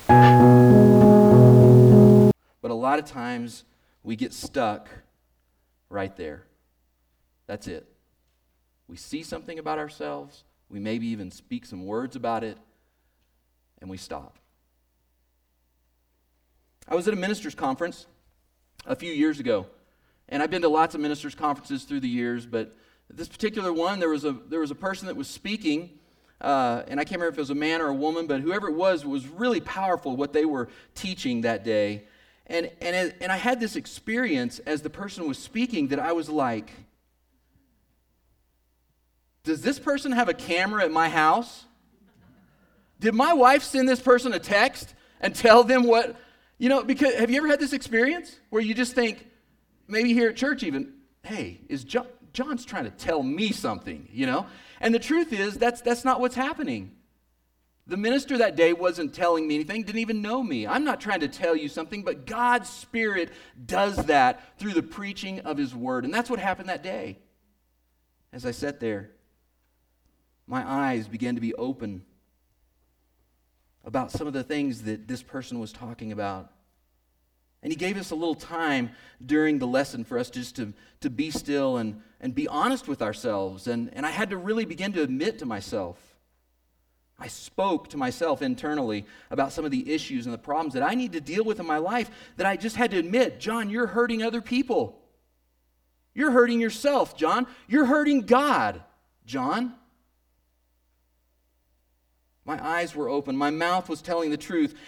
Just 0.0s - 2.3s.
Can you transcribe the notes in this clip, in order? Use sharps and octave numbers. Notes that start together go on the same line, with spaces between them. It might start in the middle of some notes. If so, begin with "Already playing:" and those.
B2 G#5
B2
G#3
G#3
B2
B2
G#3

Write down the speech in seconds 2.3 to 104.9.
But a lot of times we get stuck right there. That's it. We see something about ourselves, we maybe even speak some words about it, and we stop. I was at a ministers' conference a few years ago, and I've been to lots of ministers' conferences through the years, but this particular one, there was a, there was a person that was speaking, uh, and I can't remember if it was a man or a woman, but whoever it was was really powerful what they were teaching that day. And, and, and I had this experience as the person was speaking that I was like, does this person have a camera at my house? Did my wife send this person a text and tell them what, you know, because have you ever had this experience where you just think, maybe here at church even, hey, is John, John's trying to tell me something, you know? And the truth is, that's, that's not what's happening. The minister that day wasn't telling me anything, didn't even know me. I'm not trying to tell you something, but God's Spirit does that through the preaching of His Word. And that's what happened that day. As I sat there, my eyes began to be open about some of the things that this person was talking about. And he gave us a little time during the lesson for us just to, to be still and, and be honest with ourselves. And, and I had to really begin to admit to myself. I spoke to myself internally about some of the issues and the problems that I need to deal with in my life that I just had to admit John, you're hurting other people. You're hurting yourself, John. You're hurting God, John. My eyes were open. My mouth was telling the truth.